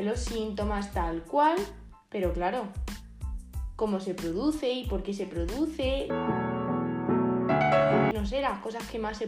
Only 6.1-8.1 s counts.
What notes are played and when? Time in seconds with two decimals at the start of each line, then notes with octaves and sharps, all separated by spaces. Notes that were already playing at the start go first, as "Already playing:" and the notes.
Already playing: E2 A4 C#5
6.27 B2 F#3 A3
6.68 E2
7.08 B2 F#3 A3
7.49 D2 E5
7.61 F#5
7.72 C#5 E5
7.90 C#3 F#3 A3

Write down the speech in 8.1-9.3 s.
no sé, las cosas que más se